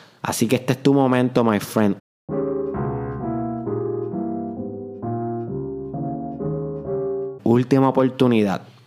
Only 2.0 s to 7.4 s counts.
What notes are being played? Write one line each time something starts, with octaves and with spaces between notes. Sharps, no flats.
D#2 D#3 G#3 C#4 G4
C#2 B2 G#3
B2 A#3 E4
A#2 G#3 D#4 G4
G2 E3 G3 A#3
G#2 G3 B3
A#2 A#3 D#4
C#2 C#3 G3
D#2 C#3 E3 A#3
D#2 D#3 G#3 C#4
C#3 G3 C#4 G4